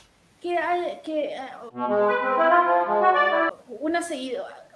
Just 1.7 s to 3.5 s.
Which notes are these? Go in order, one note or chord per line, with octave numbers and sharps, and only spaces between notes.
B2
G#3
B4
C4
E4
F4
F3
G#3
F#4
D5
E4